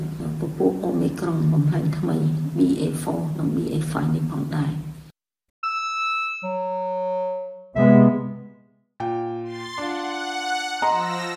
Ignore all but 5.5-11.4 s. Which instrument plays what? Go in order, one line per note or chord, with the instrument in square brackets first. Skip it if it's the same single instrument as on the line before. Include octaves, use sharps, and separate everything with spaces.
[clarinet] E6
F#3
[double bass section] C3 G#3 B3 [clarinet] E5
[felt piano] A#2 G5
[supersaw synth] C6 A6
[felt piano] D4 F4 [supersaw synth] F#5
[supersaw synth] F3 E6 A#6 [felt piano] D#5 C6 [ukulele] A#5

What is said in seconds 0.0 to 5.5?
ពពួកអូមីក្រុងបំផ្លែងថ្មី BA4 និង BA5 នេះផងដែរ